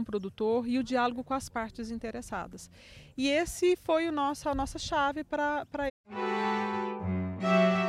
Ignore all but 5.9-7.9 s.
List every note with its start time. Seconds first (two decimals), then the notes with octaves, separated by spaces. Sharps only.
6.11 G#3 F#4 G4 A4 B4
7.02 F#2
7.42 F#3 F#4 G4 E5